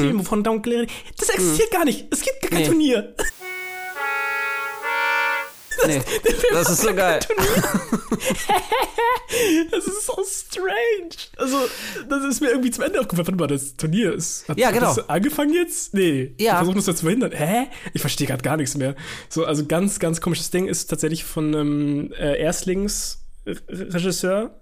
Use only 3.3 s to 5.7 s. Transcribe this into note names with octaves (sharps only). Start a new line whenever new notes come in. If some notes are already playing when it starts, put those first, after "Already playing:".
F#4 F#5
C#4 G#4 A4
D4 A#4 C#5